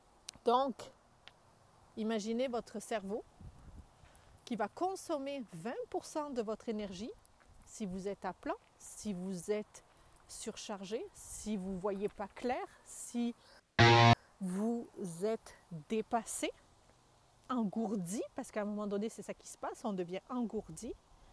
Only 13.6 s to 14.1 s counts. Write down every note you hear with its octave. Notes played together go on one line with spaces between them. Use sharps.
A#2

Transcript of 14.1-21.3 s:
vous êtes dépassé, engourdi, parce qu'à un moment donné, c'est ça qui se passe, on devient engourdi,